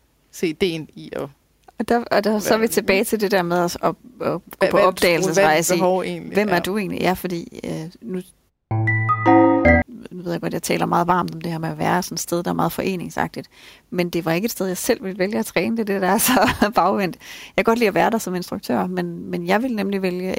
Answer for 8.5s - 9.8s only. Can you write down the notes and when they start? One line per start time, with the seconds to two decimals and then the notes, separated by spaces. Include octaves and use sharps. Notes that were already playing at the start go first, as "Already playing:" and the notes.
8.71 A2
8.87 B6
9.09 D#6
9.26 C#4 E4 C5 F#5 A#5
9.65 E2 B3 D5 F#5 B6 C7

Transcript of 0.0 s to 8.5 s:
se ideen i at Og, der, og der, så er vi tilbage til det der med at, at, at gå på opdagelsesrejse hvem er du egentlig? Ja, fordi øh, nu,